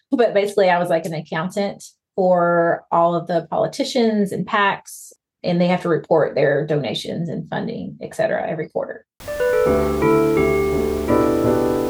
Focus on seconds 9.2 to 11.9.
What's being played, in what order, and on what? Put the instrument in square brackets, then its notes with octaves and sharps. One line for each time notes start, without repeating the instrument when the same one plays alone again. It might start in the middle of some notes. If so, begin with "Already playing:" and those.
[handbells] D5
B4
A4
[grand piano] D2 D3 A3 [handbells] G4
[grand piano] D2 D3 A3 [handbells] E4 A4
[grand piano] D2 D3 A3 [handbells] G4
[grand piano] D2 D3 A3
[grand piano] B2 B3 D4 G4 [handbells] E4 A4
[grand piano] B2 B3 D4 G4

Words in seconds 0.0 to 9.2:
But basically I was like an accountant for all of the politicians and PACs and they have to report their donations and funding, et cetera, every quarter.